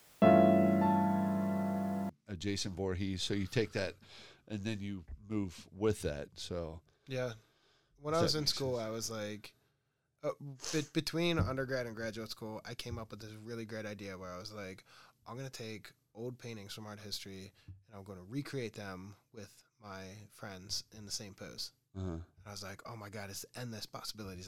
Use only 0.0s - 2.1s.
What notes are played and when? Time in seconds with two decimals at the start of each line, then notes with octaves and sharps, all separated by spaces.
0.22 G2 E3 A3 C#4 F4 E5
0.81 A5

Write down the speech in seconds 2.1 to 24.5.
uh, Jason Voorhees. So you take that, and then you move with that. So Yeah. When I was in makes school, I was like, uh, be- between undergrad and graduate school, I came up with this really great idea where I was like, I'm gonna take old paintings from art history and I'm gonna recreate them with my friends in the same pose. Uh-huh. And I was like, oh my god, it's endless possibilities.